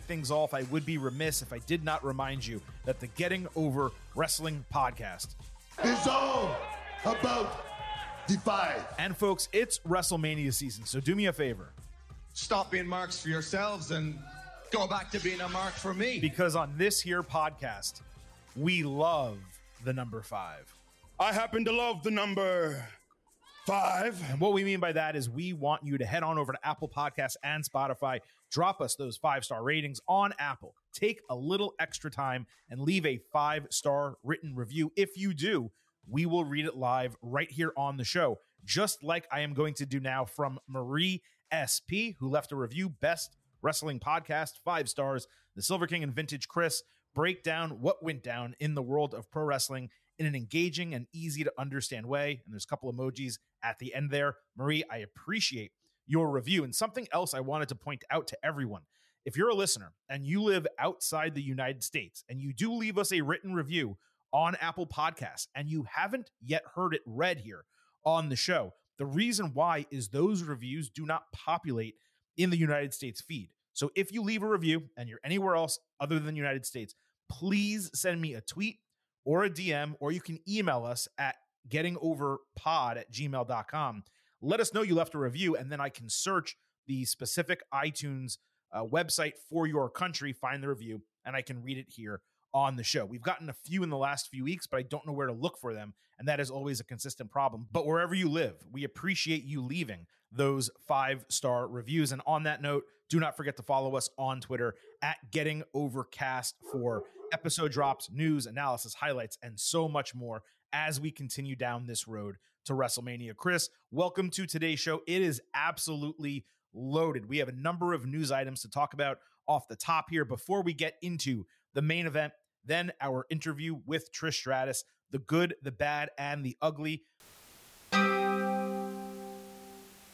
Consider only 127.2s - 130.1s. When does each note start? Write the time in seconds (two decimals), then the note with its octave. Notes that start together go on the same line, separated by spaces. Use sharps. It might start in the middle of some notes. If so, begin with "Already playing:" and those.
127.93 G3 C4 G4 D#6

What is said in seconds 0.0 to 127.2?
things off, I would be remiss if I did not remind you that the Getting Over Wrestling podcast is all about Defy. And folks, it's WrestleMania season, so do me a favor. Stop being marks for yourselves and go back to being a mark for me. Because on this here podcast, we love the number five. I happen to love the number five. And what we mean by that is we want you to head on over to Apple Podcasts and Spotify, drop us those five star ratings on Apple. Take a little extra time and leave a five star written review. If you do, we will read it live right here on the show, just like I am going to do now from Marie SP, who left a review Best Wrestling Podcast, five stars. The Silver King and Vintage Chris break down what went down in the world of pro wrestling in an engaging and easy to understand way. And there's a couple emojis at the end there. Marie, I appreciate your review. And something else I wanted to point out to everyone if you're a listener and you live outside the United States and you do leave us a written review on Apple Podcasts and you haven't yet heard it read here on the show, the reason why is those reviews do not populate in the United States feed. So if you leave a review and you're anywhere else other than the United States, please send me a tweet or a DM, or you can email us at gettingoverpod at gmail.com. Let us know you left a review, and then I can search the specific iTunes uh, website for your country, find the review, and I can read it here on the show. We've gotten a few in the last few weeks, but I don't know where to look for them. And that is always a consistent problem. But wherever you live, we appreciate you leaving those five star reviews. And on that note, do not forget to follow us on Twitter at Getting Overcast for episode drops, news, analysis, highlights, and so much more as we continue down this road to WrestleMania. Chris, welcome to today's show. It is absolutely loaded. We have a number of news items to talk about off the top here before we get into the main event, then our interview with Trish Stratus, the good, the bad, and the ugly,